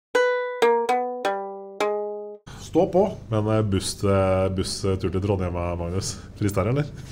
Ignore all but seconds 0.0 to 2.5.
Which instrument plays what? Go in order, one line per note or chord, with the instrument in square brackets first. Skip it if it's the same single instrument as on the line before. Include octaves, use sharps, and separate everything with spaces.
[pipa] B4
A#3
B3
G3
G#3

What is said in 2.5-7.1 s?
stå på. Men eh, buss, eh, busstur til Trondheim, eh, Magnus? Frister, eller?